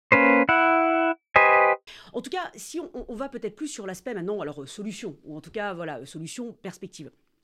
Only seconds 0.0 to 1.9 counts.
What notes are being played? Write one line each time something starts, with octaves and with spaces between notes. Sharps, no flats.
A#3 C#4 B4 C5
E4 F#5
G4 B4 C5 D#5 G#5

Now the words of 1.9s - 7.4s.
En tout cas, si on, va peut-être plus sur l'aspect maintenant, alors solution, ou en tout cas, voilà, solution, perspective.